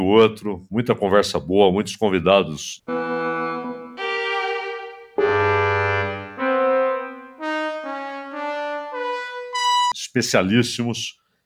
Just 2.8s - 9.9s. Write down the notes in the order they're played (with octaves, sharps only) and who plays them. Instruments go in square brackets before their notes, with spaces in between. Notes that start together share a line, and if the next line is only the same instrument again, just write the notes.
[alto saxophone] E3 [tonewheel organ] B3
[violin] G4 A#4
[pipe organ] G2 D4 [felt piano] G#4
[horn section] B3 C4
[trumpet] D#4
C#4
D4
B4
B5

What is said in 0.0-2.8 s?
outro, muita conversa boa, muitos convidados